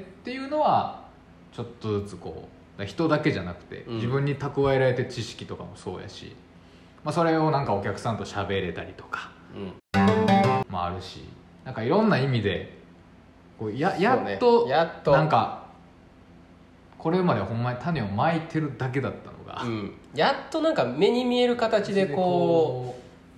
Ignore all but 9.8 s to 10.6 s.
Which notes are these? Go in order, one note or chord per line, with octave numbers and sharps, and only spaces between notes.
G2
A3
G3
C3